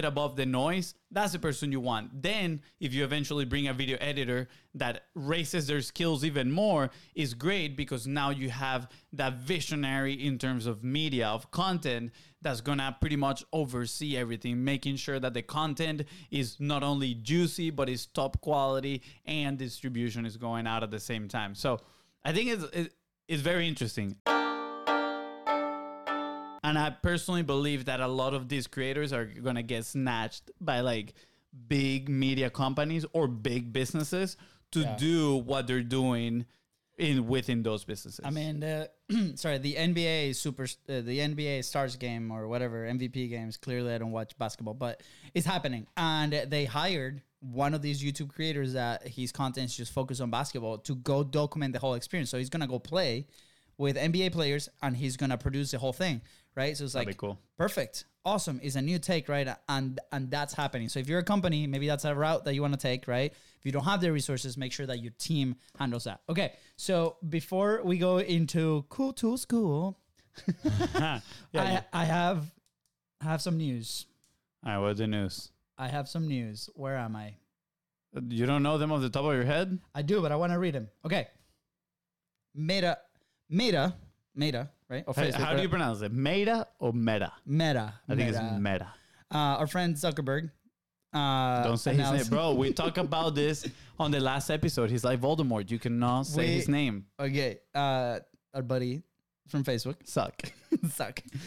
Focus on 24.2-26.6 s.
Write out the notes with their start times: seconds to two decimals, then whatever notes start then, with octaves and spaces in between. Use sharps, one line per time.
24.26 A#3 D4 G4
24.87 A#3 D4 G4
25.47 G3 D4 A4
26.07 G3 D4 A4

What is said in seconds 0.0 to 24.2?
it above the noise. That's the person you want. Then, if you eventually bring a video editor that raises their skills even more, is great because now you have that visionary in terms of media, of content that's gonna pretty much oversee everything, making sure that the content is not only juicy, but is top quality and distribution is going out at the same time. So I think it's, it's very interesting.